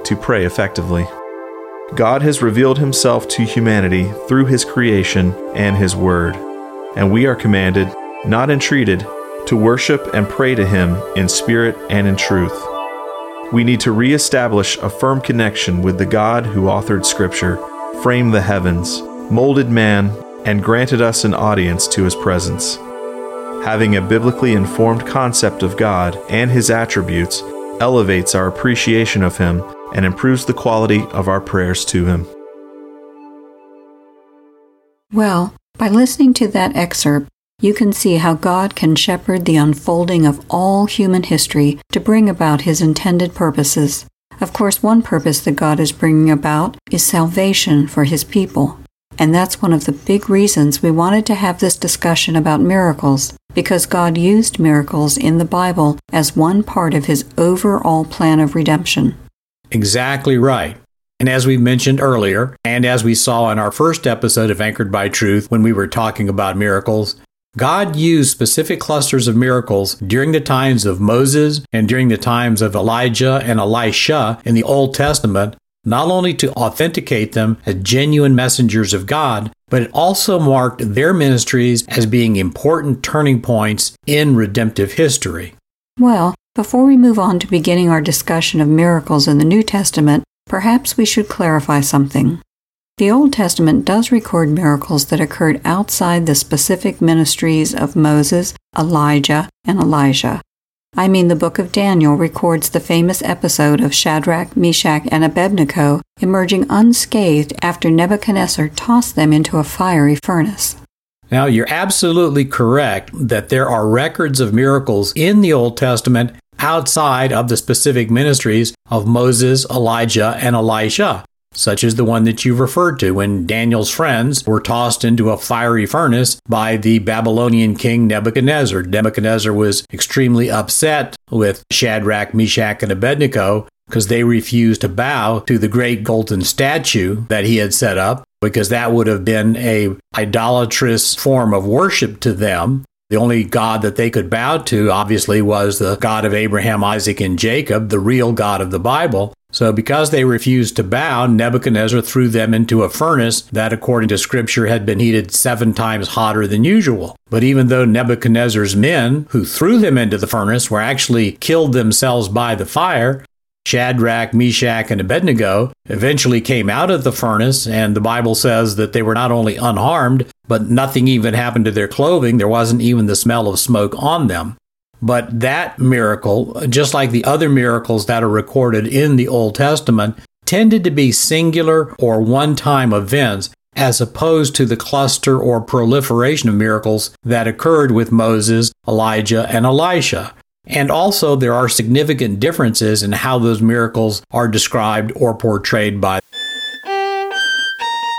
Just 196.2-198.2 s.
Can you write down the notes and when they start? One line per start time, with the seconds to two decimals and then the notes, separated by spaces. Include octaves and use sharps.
196.34 A6
196.86 G4
197.34 G6
197.79 A#5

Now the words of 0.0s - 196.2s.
to pray effectively. God has revealed himself to humanity through his creation and his word, and we are commanded, not entreated, to worship and pray to him in spirit and in truth. We need to reestablish a firm connection with the God who authored Scripture, framed the heavens, molded man, and granted us an audience to his presence. Having a biblically informed concept of God and his attributes elevates our appreciation of him and improves the quality of our prayers to Him. Well, by listening to that excerpt, you can see how God can shepherd the unfolding of all human history to bring about His intended purposes. Of course, one purpose that God is bringing about is salvation for His people. And that's one of the big reasons we wanted to have this discussion about miracles, because God used miracles in the Bible as one part of His overall plan of redemption. Exactly right. And as we mentioned earlier, and as we saw in our first episode of Anchored by Truth when we were talking about miracles, God used specific clusters of miracles during the times of Moses and during the times of Elijah and Elisha in the Old Testament, not only to authenticate them as genuine messengers of God, but it also marked their ministries as being important turning points in redemptive history. Well, before we move on to beginning our discussion of miracles in the New Testament, perhaps we should clarify something. The Old Testament does record miracles that occurred outside the specific ministries of Moses, Elijah, and Elisha. I mean the book of Daniel records the famous episode of Shadrach, Meshach, and Abednego emerging unscathed after Nebuchadnezzar tossed them into a fiery furnace. Now, you're absolutely correct that there are records of miracles in the Old Testament outside of the specific ministries of Moses, Elijah, and Elisha such as the one that you referred to when Daniel's friends were tossed into a fiery furnace by the Babylonian king Nebuchadnezzar. Nebuchadnezzar was extremely upset with Shadrach, Meshach, and Abednego because they refused to bow to the great golden statue that he had set up because that would have been a idolatrous form of worship to them the only God that they could bow to, obviously, was the God of Abraham, Isaac, and Jacob, the real God of the Bible. So, because they refused to bow, Nebuchadnezzar threw them into a furnace that, according to scripture, had been heated seven times hotter than usual. But even though Nebuchadnezzar's men, who threw them into the furnace, were actually killed themselves by the fire, Shadrach, Meshach, and Abednego eventually came out of the furnace, and the Bible says that they were not only unharmed, but nothing even happened to their clothing. There wasn't even the smell of smoke on them. But that miracle, just like the other miracles that are recorded in the Old Testament, tended to be singular or one time events as opposed to the cluster or proliferation of miracles that occurred with Moses, Elijah, and Elisha. And also, there are significant differences in how those miracles are described or portrayed by